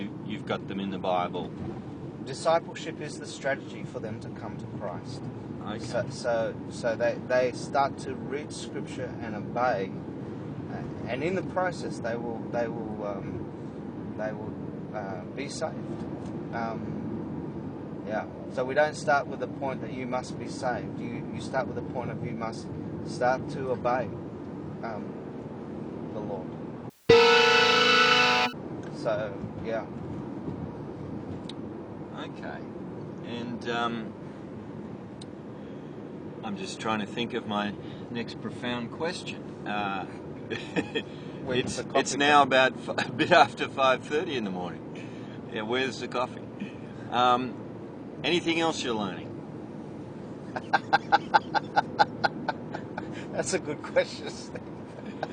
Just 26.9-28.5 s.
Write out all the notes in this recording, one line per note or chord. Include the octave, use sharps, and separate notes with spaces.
B3 A4 A#4 E6 F#6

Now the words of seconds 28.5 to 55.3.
So, yeah. Okay. And um, I'm just trying to think of my next profound question. Uh, it's, it's now about a bit after 5.30 in the morning. Yeah, where's the coffee? Um, anything else you're learning? That's a good question.